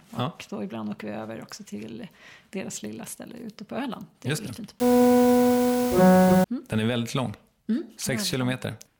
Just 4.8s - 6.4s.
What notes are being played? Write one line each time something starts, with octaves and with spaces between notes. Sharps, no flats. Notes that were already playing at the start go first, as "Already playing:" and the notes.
Already playing: B3
F#3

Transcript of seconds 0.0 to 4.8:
Och Ja. då ibland åker vi över också till deras lilla ställe ute på Öland. Det Just det.